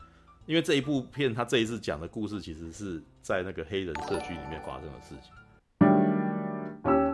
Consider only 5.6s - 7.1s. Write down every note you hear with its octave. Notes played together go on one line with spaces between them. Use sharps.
D#3 F#3 G3 A3 D4
D#2 C#4 G4 E6